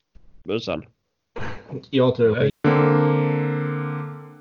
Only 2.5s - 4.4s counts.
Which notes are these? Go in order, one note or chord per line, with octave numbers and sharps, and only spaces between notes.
D3 A#3 C4